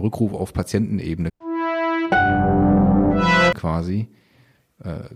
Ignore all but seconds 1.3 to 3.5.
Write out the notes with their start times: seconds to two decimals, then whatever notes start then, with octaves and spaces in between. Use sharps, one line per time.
1.42 E4
2.12 F1 G2 G3 F#5
3.13 F3 B4 E5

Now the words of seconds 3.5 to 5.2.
quasi. Äh,